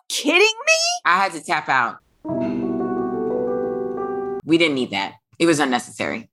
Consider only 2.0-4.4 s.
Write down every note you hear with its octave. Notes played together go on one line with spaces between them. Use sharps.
D#4
C2 B2 G3 E4
E4
F#4
F#4
G4
A4
B4
G4
F#4
G4